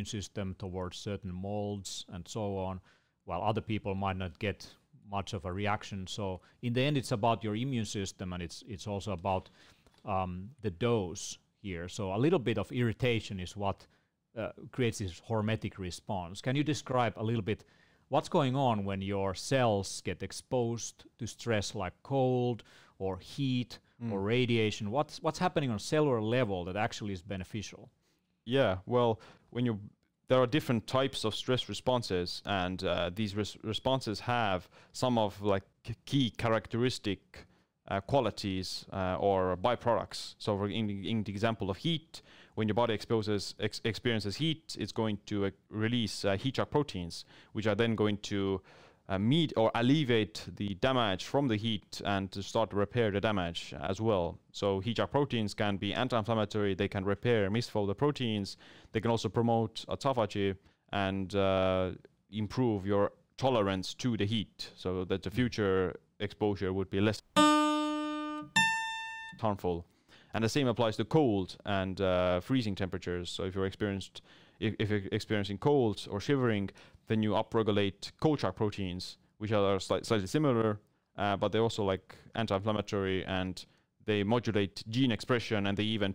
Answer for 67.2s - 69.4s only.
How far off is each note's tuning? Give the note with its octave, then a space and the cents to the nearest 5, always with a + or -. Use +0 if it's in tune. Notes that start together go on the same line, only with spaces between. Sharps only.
D4 +45
A5 +30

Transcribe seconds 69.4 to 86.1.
harmful. And the same applies to cold and uh, freezing temperatures. So if you're experienced, if, if, you're experiencing cold or shivering, then you upregulate cold shock proteins, which are slight, slightly similar, uh, but they're also like anti-inflammatory and they modulate gene expression and they even